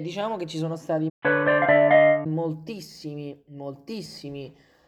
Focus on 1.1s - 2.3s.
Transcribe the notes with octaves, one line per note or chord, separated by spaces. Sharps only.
D3 B4 C#5
C5 D5
F5
D3 D5 E5
D#5 F5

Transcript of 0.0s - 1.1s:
diciamo che ci sono stati